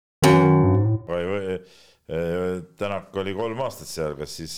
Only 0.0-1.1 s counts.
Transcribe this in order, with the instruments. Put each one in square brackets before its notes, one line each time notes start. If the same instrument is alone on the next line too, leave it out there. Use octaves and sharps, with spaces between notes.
[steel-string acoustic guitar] F#2 [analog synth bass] D#3
[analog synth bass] E3
D#3
G2
G#2
A2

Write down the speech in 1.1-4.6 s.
aga ei Tänak oli kolm aastat seal, kas siis